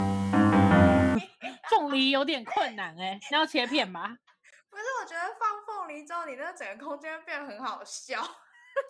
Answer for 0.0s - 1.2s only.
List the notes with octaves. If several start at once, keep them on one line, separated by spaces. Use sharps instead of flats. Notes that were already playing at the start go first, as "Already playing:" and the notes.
Already playing: G2
G#2
G2
F2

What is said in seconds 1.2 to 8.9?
凤梨有点困难哎、欸，你要切片吧？不是，我觉得放凤梨之后，你那整个空间变得很好笑。